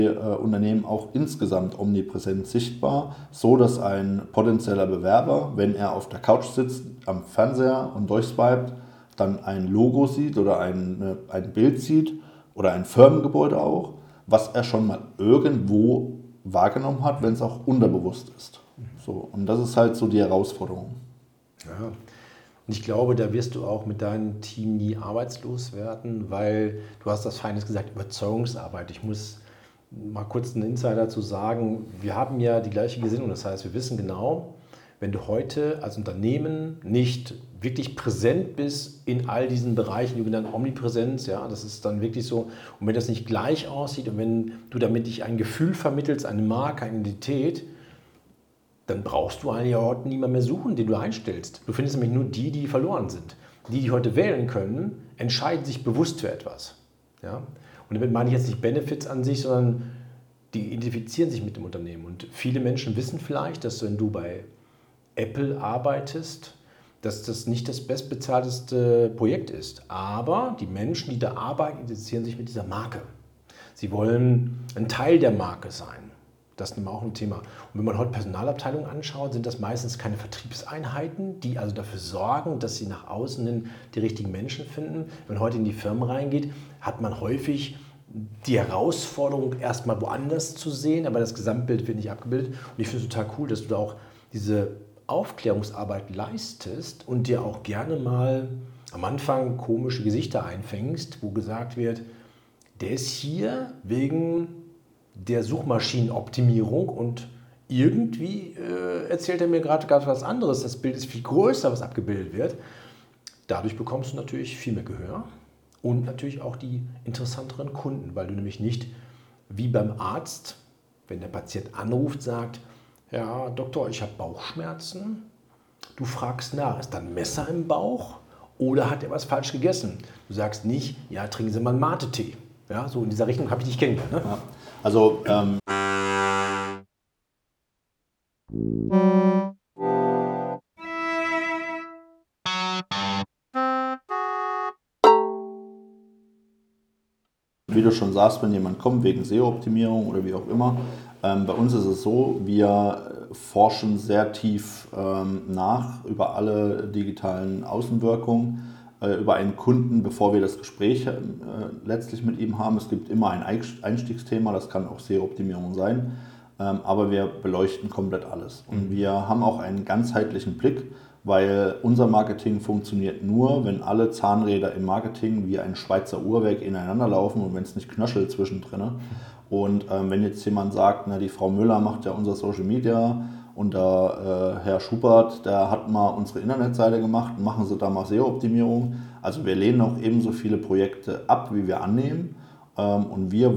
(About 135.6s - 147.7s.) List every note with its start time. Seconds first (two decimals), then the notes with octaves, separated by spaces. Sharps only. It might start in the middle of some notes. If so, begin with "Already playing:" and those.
135.68 G2
138.51 A1
138.90 F#3 G3
139.79 C3 F3 B3 D4 G4
140.82 E4 E5
142.46 F#3
142.92 G2
143.55 C4
144.10 F#4 G#4
145.04 A3 G4 A#5